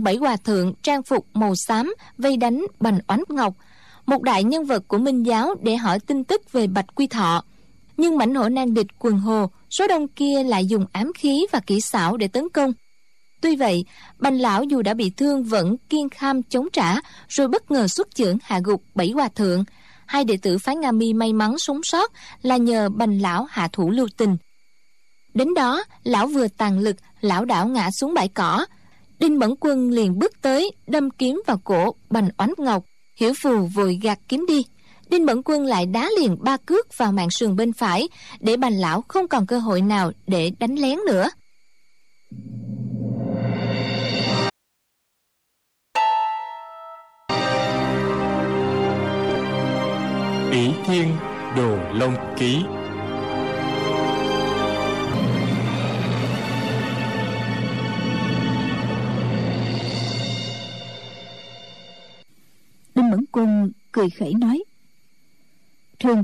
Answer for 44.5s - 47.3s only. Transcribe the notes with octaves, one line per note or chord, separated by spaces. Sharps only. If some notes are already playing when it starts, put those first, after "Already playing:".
E5 A5 A#5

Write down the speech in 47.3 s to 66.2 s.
Ỷ thiên đồ long ký đinh mẫn quân cười khẩy nói, thường